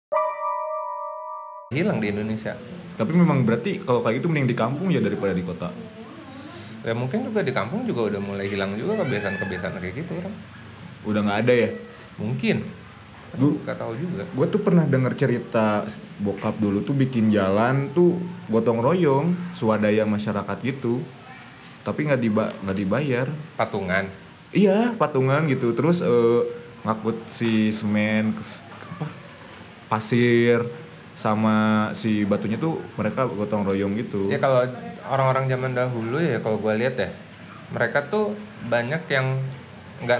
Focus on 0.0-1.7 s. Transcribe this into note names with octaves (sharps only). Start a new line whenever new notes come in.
D5 D#5 A#5 B5 D6